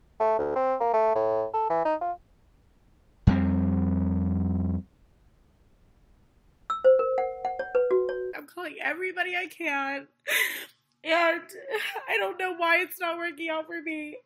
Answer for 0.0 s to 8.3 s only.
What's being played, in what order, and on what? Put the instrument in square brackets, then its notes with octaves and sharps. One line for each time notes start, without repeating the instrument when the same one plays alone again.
[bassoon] A3
D2
C4
A#3
A3
A2
A4
E3
D#4
F4
[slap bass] F2 G3 C4
[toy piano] E6
C5
A#4
F#5
F#5
C#5
B4
F#4
C#5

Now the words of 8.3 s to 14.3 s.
I'm calling everybody I can. And I don't know why it's not working out for me.